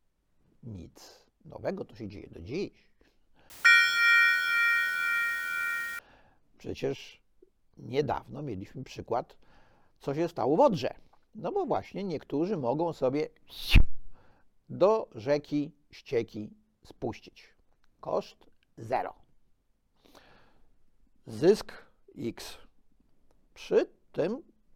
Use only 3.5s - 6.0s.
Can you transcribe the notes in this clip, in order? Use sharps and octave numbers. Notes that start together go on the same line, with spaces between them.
F6 F#6 A#6 D7